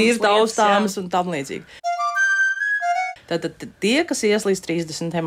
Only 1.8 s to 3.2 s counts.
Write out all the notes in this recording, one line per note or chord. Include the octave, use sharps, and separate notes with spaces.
F5
D6
G6
G#6
F5
F#5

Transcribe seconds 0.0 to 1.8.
Tīri taustāmas un tam līdzīgi.